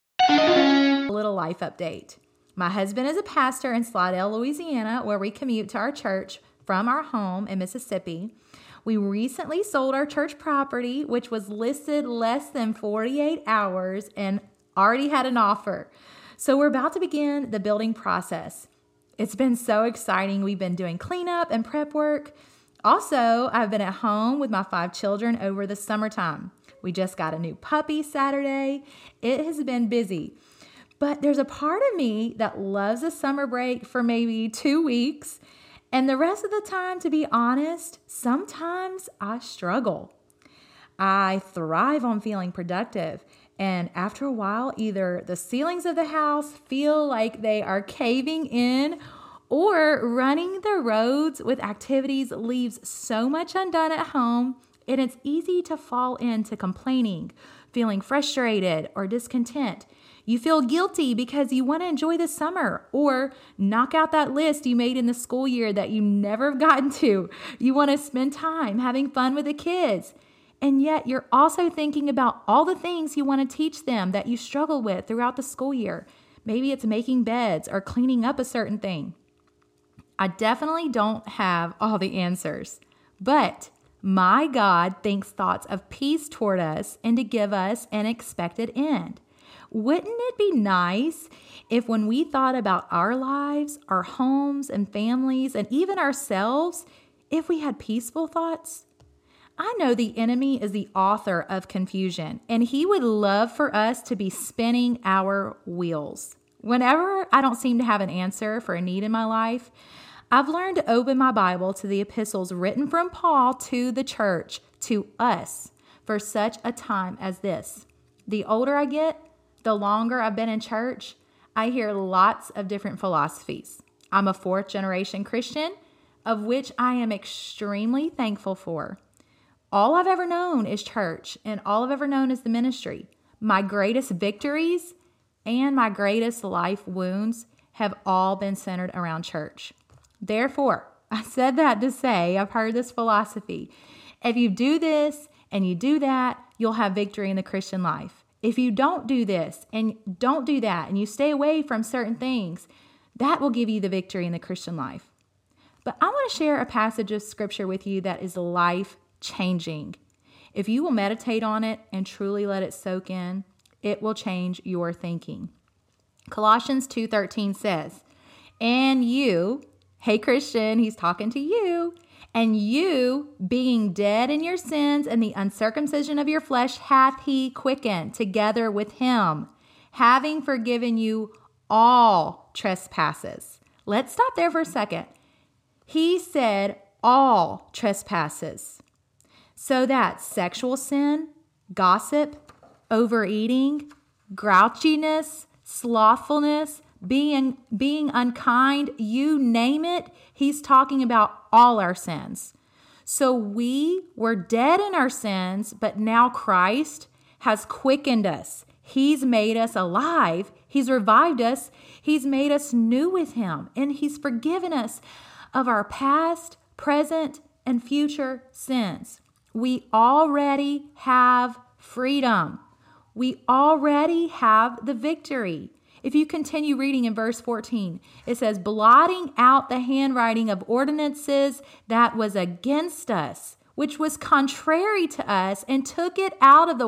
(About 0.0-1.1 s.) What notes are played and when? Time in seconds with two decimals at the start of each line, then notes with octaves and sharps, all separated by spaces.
0.20 F#5
0.29 D4
0.38 D#5
0.47 F4
0.56 C#4